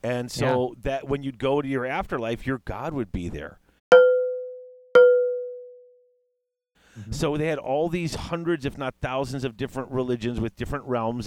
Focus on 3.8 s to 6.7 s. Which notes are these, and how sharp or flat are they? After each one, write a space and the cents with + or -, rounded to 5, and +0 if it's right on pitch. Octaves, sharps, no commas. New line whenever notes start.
B4 +30
B4 +0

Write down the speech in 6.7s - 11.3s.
Mm-hmm. So they had all these hundreds, if not thousands, of different religions with different realms